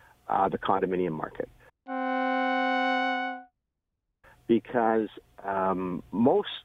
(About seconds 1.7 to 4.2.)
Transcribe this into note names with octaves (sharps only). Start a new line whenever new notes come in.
C4 F#5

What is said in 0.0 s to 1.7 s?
uh, the condominium market